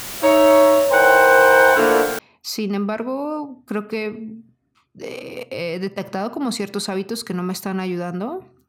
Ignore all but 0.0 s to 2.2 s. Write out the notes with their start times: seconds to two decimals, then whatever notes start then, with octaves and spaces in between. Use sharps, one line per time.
0.22 D#4 C#5 E5
0.91 E3 A#4 C5 F#5 G5
1.76 D3 F3 A3 A#3 D4 E4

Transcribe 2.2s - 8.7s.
Sin embargo, creo que eh, he detectado como ciertos hábitos que no me están ayudando